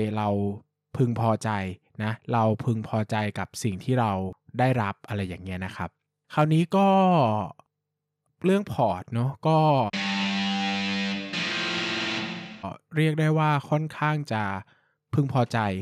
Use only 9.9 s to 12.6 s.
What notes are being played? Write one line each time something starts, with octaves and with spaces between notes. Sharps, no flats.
G2
A2 F3